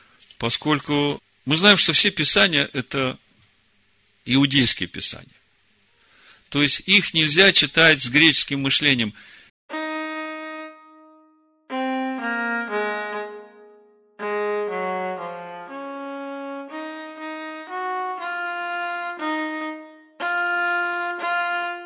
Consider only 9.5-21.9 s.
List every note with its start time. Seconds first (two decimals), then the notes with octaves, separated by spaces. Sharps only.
9.71 D#4
11.70 C4
12.20 A#3
12.70 G#3
14.20 G#3
14.70 F#3
15.20 F3
15.70 C#4
16.70 D#4
17.19 D#4
17.69 F#4
18.20 F4
19.19 D#4
20.20 F4
21.20 F4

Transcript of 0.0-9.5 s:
поскольку мы знаем, что все писания– это иудейские писания. То есть, их нельзя читать с греческим мышлением.